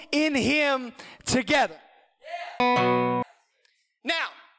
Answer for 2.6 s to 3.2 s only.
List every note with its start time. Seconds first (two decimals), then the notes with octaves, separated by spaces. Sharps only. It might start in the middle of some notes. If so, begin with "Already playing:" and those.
Already playing: B3
2.76 B2 F#3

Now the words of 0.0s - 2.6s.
in Him together.